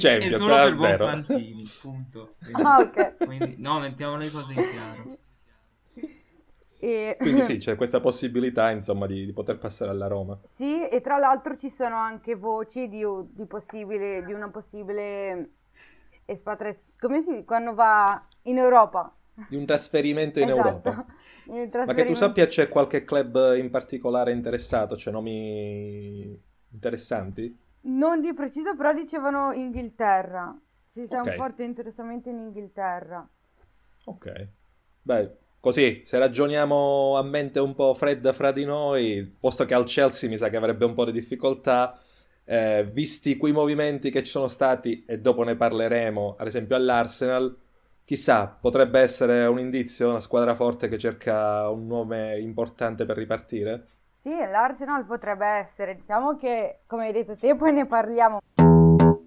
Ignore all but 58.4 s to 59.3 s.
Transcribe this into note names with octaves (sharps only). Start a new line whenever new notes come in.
E2
E2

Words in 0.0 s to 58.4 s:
Champions, solo è per vero. Bonfantini, punto. Quindi, Ah, ok. quindi- no, mettiamo le cose in chiaro. E- Quindi sì, c'è questa possibilità, insomma, di, di poter passare alla Roma. Sì, e tra l'altro ci sono anche voci di, di possibile, di una possibile espatriazione, come si quando va in Europa. Di un trasferimento in Esatto, Europa. in Ma che tu trasferimento- sappia c'è qualche club in particolare interessato? C'è nomi interessanti? Non di preciso, però dicevano Inghilterra. Ci c'è Ok. un forte interessamento in Inghilterra. Ok. Beh, così, se ragioniamo a mente un po' fredda fra di noi, posto che al Chelsea mi sa che avrebbe un po' di difficoltà, eh, visti quei movimenti che ci sono stati, e dopo ne parleremo, ad esempio all'Arsenal, chissà, potrebbe essere un indizio, una squadra forte che cerca un nome importante per ripartire? Sì, l'Arsenal potrebbe essere. Diciamo che, come hai detto te, poi ne parliamo,